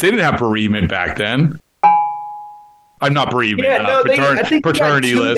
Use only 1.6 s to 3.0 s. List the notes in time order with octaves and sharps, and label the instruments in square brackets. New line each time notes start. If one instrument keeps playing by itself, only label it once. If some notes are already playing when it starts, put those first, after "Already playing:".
[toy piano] G#5 B5